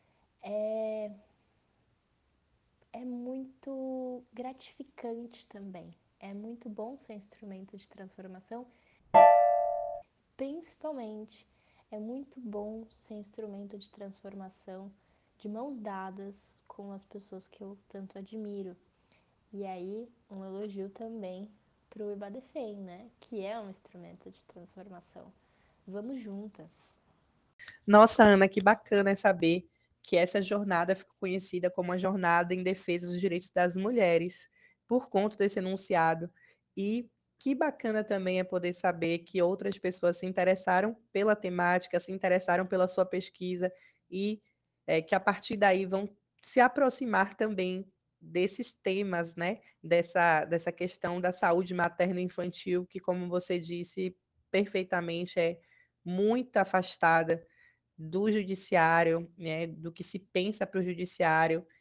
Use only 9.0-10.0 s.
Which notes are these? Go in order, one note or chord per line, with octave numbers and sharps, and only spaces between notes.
D5 E5 F5 A5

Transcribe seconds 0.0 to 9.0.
é, é muito gratificante também. É muito bom ser instrumento de transformação,